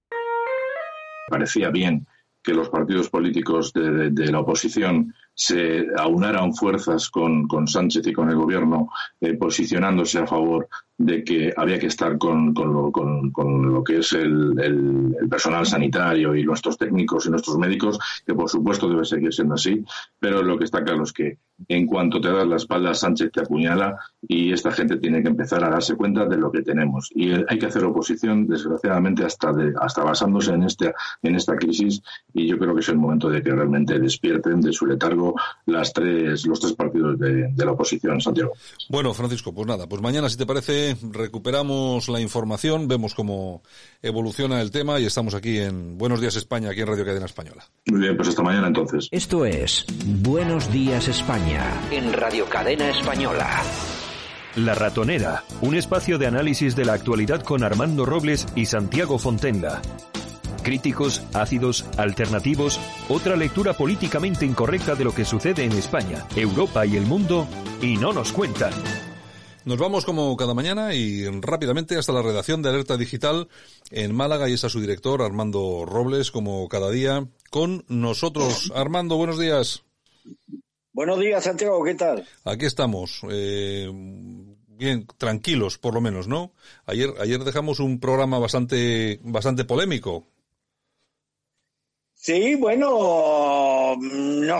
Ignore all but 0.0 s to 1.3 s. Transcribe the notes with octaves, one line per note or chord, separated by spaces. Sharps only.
A#4
C5
C5
C#5
E5
D#5